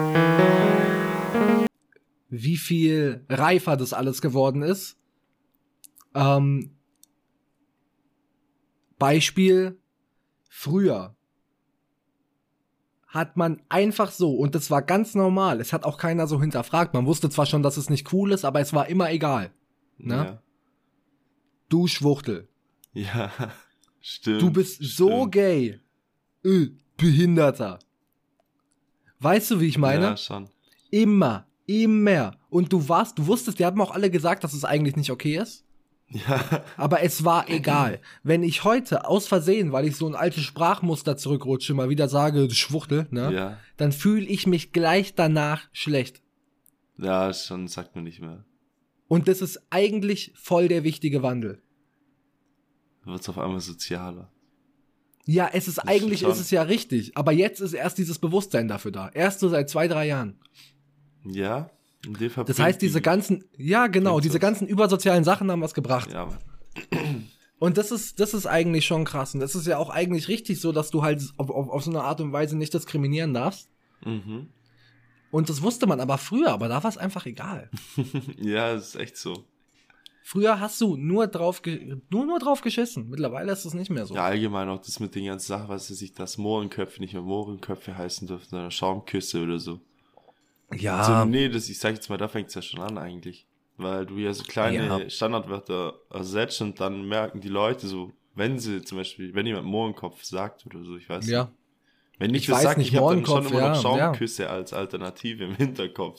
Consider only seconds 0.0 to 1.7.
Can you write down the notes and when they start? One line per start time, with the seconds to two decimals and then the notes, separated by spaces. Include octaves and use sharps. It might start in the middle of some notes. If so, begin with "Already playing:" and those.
Already playing: D#3
0.15 E3
0.39 F#3
0.62 G#3
1.34 A#3
1.41 G#3
1.48 A#3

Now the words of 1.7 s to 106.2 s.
wie viel reifer das alles geworden ist. Ähm, Beispiel früher hat man einfach so, und das war ganz normal, es hat auch keiner so hinterfragt, man wusste zwar schon, dass es nicht cool ist, aber es war immer egal. Ne? Du Schwuchtel, Ja. ja. Stimmt. du bist so stimmt. gay, äh, Behinderter. Weißt du, wie ich meine? Ja, schon. Immer, immer. Und du warst, du wusstest, die haben auch alle gesagt, dass es eigentlich nicht okay ist. Ja. Aber es war egal. Wenn ich heute aus Versehen, weil ich so ein altes Sprachmuster zurückrutsche, mal wieder sage, Schwuchtel, ne? Ja. Dann fühle ich mich gleich danach schlecht. Ja, schon sagt man nicht mehr. Und das ist eigentlich voll der wichtige Wandel. Dann wird's auf einmal sozialer. Ja, es ist eigentlich, schon- ist es ja richtig. Aber jetzt ist erst dieses Bewusstsein dafür da. Erst so seit zwei, drei Jahren. Ja. Das heißt, diese die- ganzen, ja genau, diese ganzen übersozialen Sachen haben was gebracht. Ja, Und das ist, das ist eigentlich schon krass. Und das ist ja auch eigentlich richtig so, dass du halt auf, auf, auf so eine Art und Weise nicht diskriminieren darfst. mhm. Und das wusste man aber früher, aber da war es einfach egal. ja, ist echt so. Früher hast du nur drauf, nur, nur drauf geschissen. Mittlerweile ist es nicht mehr so. Ja, allgemein auch das mit den ganzen Sachen, was weiß ich, dass Mohrenköpfe nicht mehr Mohrenköpfe heißen dürfen, sondern Schaumküsse oder so. Ja, So, nee, das, ich sag jetzt mal, da fängt's ja schon an eigentlich. Weil du ja so kleine Ja. Standardwörter ersetzt und dann merken die Leute so, wenn sie zum Beispiel, wenn jemand Mohrenkopf sagt oder so, ich weiß Ja. nicht. Wenn ich, Ich das sage, ich habe dann schon immer noch ja, ja. Schaumküsse als Alternative im Hinterkopf.